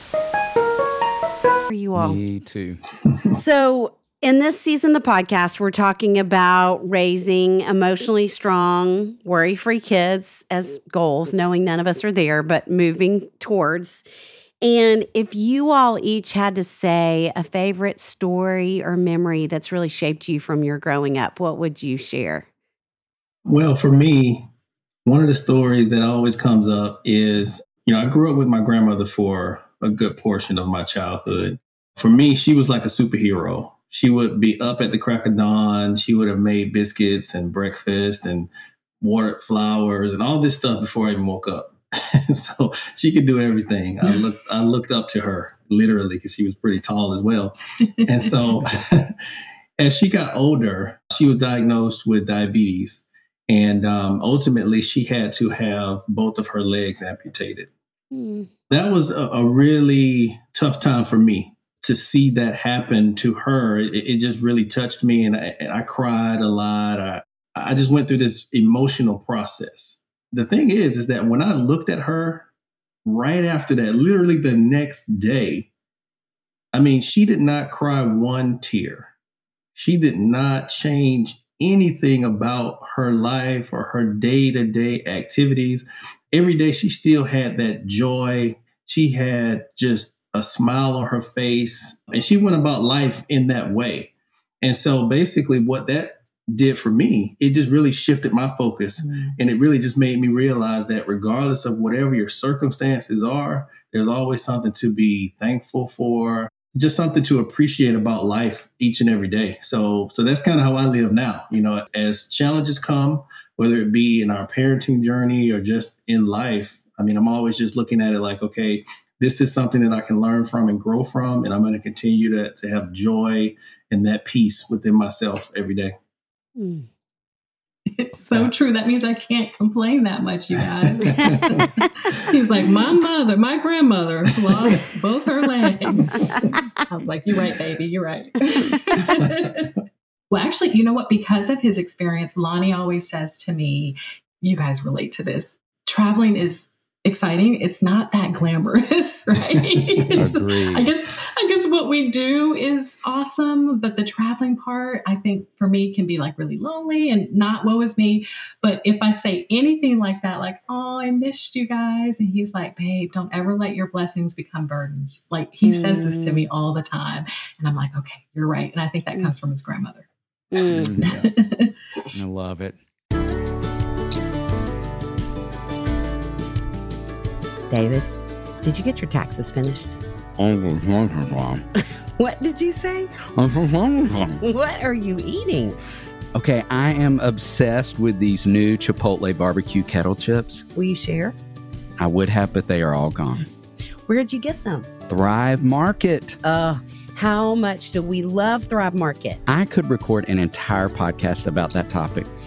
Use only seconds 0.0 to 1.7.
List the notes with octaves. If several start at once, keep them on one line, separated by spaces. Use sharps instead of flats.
D#5
G#5
A#4
C#5
A#5
E5
B4